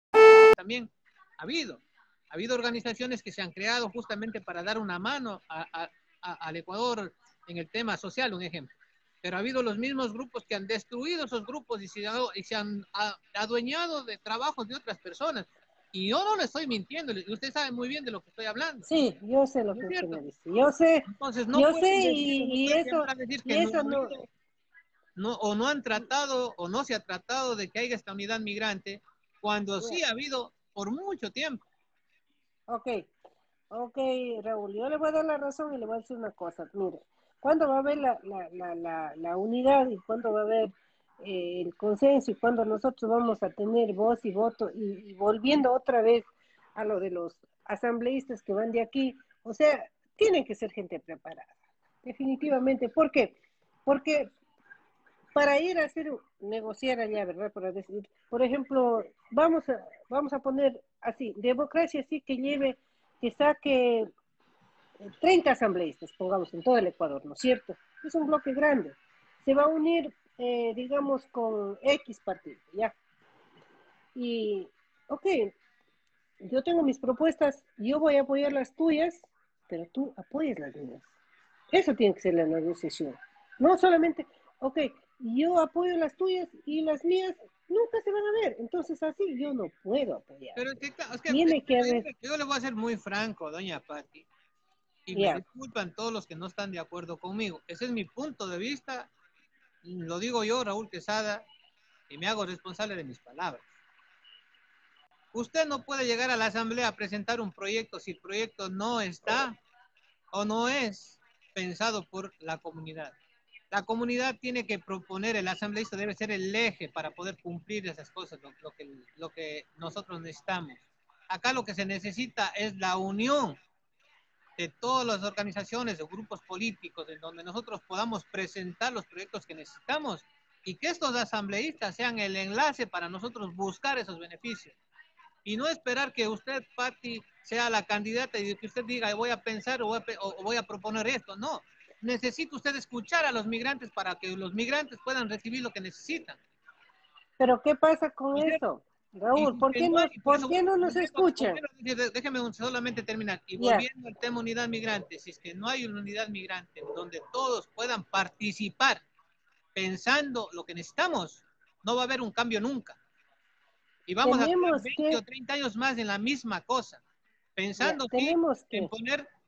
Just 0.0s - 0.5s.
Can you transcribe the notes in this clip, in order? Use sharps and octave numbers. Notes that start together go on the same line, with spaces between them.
A4